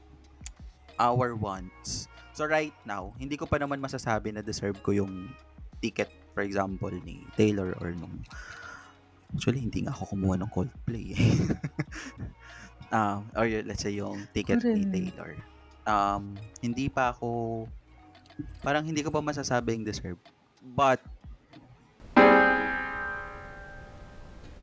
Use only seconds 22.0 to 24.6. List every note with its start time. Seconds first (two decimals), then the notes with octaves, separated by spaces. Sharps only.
22.16 G3 C4 G#4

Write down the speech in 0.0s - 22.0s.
our wants. So right now, hindi ko pa naman masasabi na deserve ko yung ticket for example ni Taylor or nung Actually, hindi nga ako kumuha ng Coldplay. eh. um, or let's say yung ticket ni Correct. Taylor. Um, hindi pa ako parang hindi ko pa masasabing deserve. But